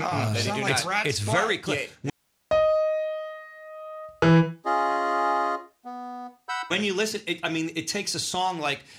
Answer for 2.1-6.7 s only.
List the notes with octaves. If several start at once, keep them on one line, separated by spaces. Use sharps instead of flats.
D#5
E3
C#4 F4 G#4 D#5
B3
F#5 B5 E6 G6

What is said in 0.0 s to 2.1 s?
Uh, they sound it's like it's very clear Yeah.